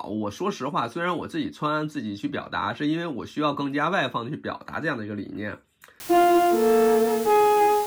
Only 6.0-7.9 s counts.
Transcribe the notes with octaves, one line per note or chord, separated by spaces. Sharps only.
F4
A#3 A4
G#4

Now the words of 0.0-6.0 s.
我说实话，虽然我自己穿，自己去表达，是因为我需要更加外放的去表达这样的一个理念。